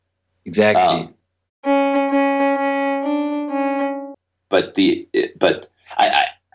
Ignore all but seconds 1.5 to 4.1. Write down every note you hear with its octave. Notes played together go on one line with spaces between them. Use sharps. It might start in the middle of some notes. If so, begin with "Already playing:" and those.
C#4
C#4
C#4
D4
C#4